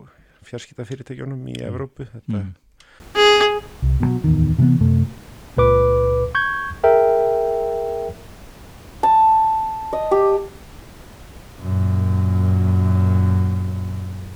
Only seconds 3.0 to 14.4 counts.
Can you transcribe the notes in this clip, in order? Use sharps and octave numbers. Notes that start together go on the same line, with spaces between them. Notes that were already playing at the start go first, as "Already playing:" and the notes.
G#4
C2
B2 D3 F#3
D1 E2 D#3
C3 E3 F3 B3
F#2 C3 A3
C#2 A#2 B4 D6
C#6 G6 G#6
G#4 A#4 E5 G5
A5
D#5
G4
F#2 A#2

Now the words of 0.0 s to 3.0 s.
fjarskiptafyrirtækjunum í Evrópu þetta,